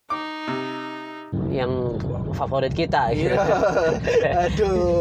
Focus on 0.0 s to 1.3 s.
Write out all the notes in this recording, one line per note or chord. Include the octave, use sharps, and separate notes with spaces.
D#4 D6
C3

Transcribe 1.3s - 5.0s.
yang favorit kita Iya. gitu. Aduh.